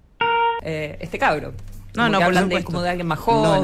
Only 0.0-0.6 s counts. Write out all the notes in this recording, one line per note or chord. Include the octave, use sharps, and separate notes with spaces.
A#4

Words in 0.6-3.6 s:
eh, este cabro. No, no, hablan de, como de alguien más No, joven.